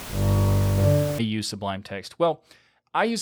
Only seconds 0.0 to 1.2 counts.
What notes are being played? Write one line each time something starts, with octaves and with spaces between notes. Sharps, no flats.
G1
D3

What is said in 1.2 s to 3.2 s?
use Sublime Text, well, I use